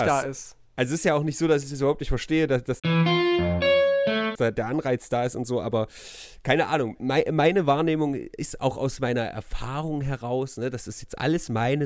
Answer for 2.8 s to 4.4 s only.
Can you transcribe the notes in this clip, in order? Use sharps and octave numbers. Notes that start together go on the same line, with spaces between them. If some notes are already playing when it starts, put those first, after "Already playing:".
E3
F4
F2
C#5
A3